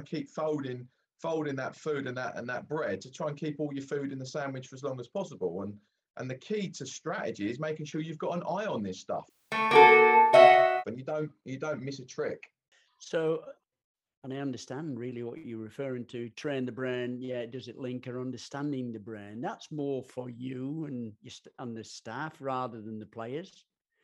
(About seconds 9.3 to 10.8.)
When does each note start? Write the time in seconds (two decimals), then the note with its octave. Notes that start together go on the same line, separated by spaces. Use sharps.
9.52 A3
9.71 A#3 F#4 A4
10.33 F#4 D#5 E5 F#5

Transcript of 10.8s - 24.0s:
and you don't you don't miss a trick. So and I understand really what you're referring to. Train the brain, yeah. Does it link or understanding the brain? That's more for you and your and the staff rather than the players.